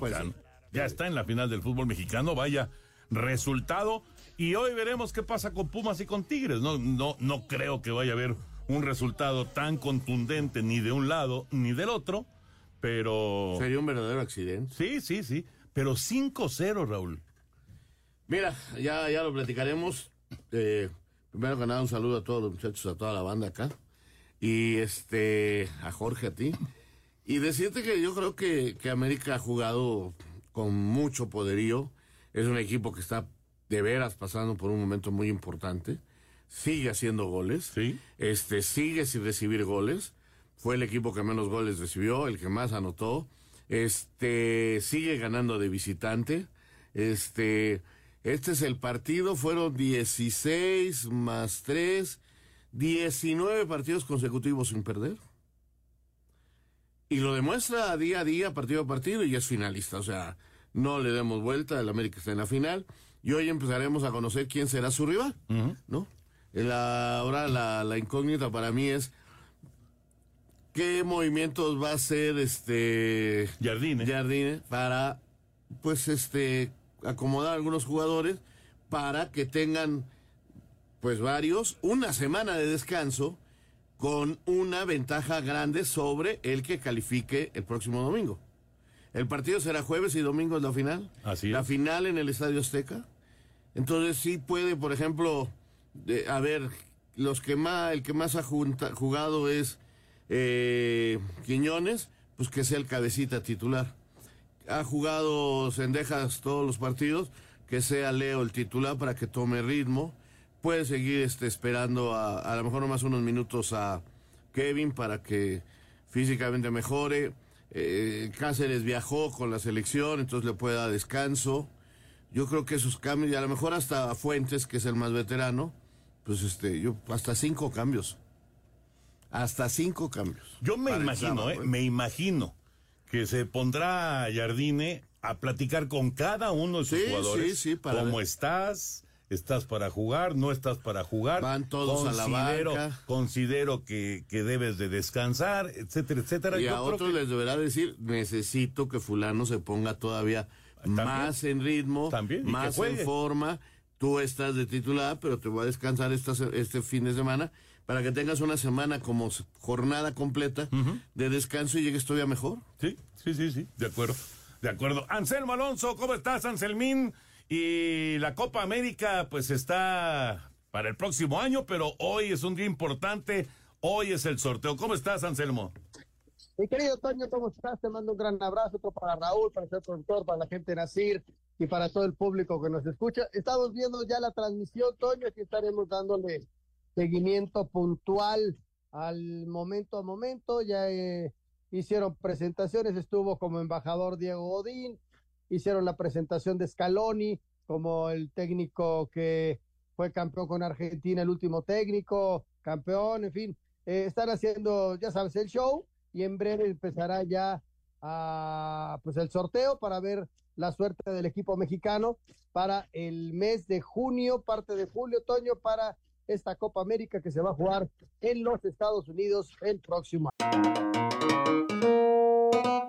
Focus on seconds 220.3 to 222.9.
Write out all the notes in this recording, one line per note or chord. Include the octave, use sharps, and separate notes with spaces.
A#2
G#2
A#2
G#2
A#2
B2
D#3
C#3
D#3
G#3
A#3
B3
B3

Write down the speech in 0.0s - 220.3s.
Pues sí. Ya está en la final del fútbol mexicano. Vaya resultado. Y hoy veremos qué pasa con Pumas y con Tigres. No, no, no creo que vaya a haber un resultado tan contundente ni de un lado ni del otro. Pero. Sería un verdadero accidente. Sí, sí, sí. Pero 5-0, Raúl. Mira, ya, ya lo platicaremos. Eh, primero que nada, un saludo a todos los muchachos, a toda la banda acá. Y este, a Jorge, a ti. Y decirte que yo creo que, que América ha jugado con mucho poderío. Es un equipo que está de veras pasando por un momento muy importante. Sigue haciendo goles. Sí. Este, sigue sin recibir goles. Fue el equipo que menos goles recibió, el que más anotó. Este, sigue ganando de visitante. Este, este es el partido, fueron 16 más 3, 19 partidos consecutivos sin perder. Y lo demuestra día a día, partido a partido, y es finalista. O sea, no le demos vuelta, el América está en la final. Y hoy empezaremos a conocer quién será su rival, ¿no? La, ahora la, la incógnita para mí es qué movimientos va a hacer este Jardine. Jardine para pues este acomodar algunos jugadores para que tengan pues varios una semana de descanso con una ventaja grande sobre el que califique el próximo domingo. El partido será jueves y domingo es la final. Así es. La final en el Estadio Azteca. Entonces sí puede, por ejemplo, de- a ver, los que más, el que más ha jugado es eh, Quiñones, pues que sea el cabecita titular. Ha jugado Sendejas todos los partidos, que sea Leo el titular para que tome ritmo. Puede seguir este, esperando a, a lo mejor nomás unos minutos a Kevin para que físicamente mejore. Eh, Cáceres viajó con la selección, entonces le puede dar descanso. Yo creo que esos cambios, y a lo mejor hasta Fuentes, que es el más veterano, pues este, yo, hasta cinco cambios. Hasta cinco cambios. Yo me imagino, eh, ¿eh? me imagino que se pondrá Jardine a platicar con cada uno de sus Sí, jugadores. sí, sí, para ¿Cómo ver. estás? ¿Estás para jugar? ¿No estás para jugar? Van todos a la banca. Considero que, que debes de descansar, etcétera, etcétera. Y Yo a otros que- les deberá decir, necesito que fulano se ponga todavía También. más en ritmo, También, más en forma. Tú estás de titular, pero te voy a descansar esta, este fin de semana para que tengas una semana como jornada completa de descanso y llegues todavía mejor. Sí, sí, sí, sí, de acuerdo, de acuerdo. Anselmo Alonso, ¿cómo estás, Anselmín? Y la Copa América, pues está para el próximo año, pero hoy es un día importante, hoy es el sorteo. ¿Cómo estás, Anselmo? Mi querido Toño, ¿cómo estás? Te mando un gran abrazo, otro para Raúl, para el productor, para la gente de Nacir y para todo el público que nos escucha. Estamos viendo ya la transmisión, Toño, aquí estaremos dándole seguimiento puntual al momento a momento. Ya eh, hicieron presentaciones, estuvo como embajador Diego Godín, hicieron la presentación de Scaloni como el técnico que fue campeón con Argentina, el último técnico, campeón, en fin. Eh, están haciendo, ya sabes, el show y en breve empezará ya pues el sorteo para ver la suerte del equipo mexicano para el mes de junio, parte de julio, otoño, para esta Copa América que se va a jugar en los Estados Unidos el próximo